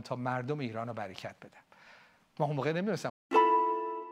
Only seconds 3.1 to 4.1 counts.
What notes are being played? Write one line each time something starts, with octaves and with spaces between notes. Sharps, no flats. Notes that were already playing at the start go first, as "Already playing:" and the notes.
E4 F4 A4 B5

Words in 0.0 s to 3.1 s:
تا مردم ایران رو برکت بدم. ما اون موقع نمی‌دونستم.